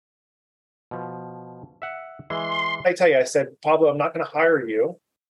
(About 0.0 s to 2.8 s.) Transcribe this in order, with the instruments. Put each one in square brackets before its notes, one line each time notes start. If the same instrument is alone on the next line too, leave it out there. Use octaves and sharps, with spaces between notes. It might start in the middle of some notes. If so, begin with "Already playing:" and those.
[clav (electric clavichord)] B2 F3
E5 F#5
[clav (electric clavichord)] E3 G#3 [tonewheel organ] C6